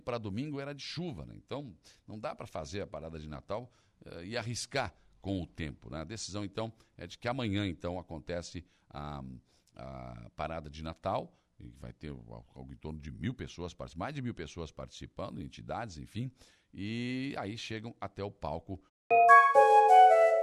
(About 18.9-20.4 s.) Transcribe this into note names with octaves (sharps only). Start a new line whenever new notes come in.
A#4 F5 D#7
C#6 G#6
A4 C5 C#5 G#5
F#5
E5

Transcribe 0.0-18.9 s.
para domingo era de chuva, né? então não dá para fazer a parada de Natal uh, e arriscar com o tempo. Né? A decisão, então, é de que amanhã, então, acontece a, a parada de Natal, e vai ter algo em torno de mil pessoas, mais de mil pessoas participando, entidades, enfim, e aí chegam até o palco,